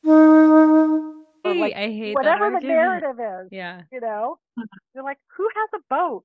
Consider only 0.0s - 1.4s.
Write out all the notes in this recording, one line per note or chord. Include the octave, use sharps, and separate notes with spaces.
D#4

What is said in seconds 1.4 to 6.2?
Or like I hate whatever the narrative is. Yeah. You know? They're like, who has a boat?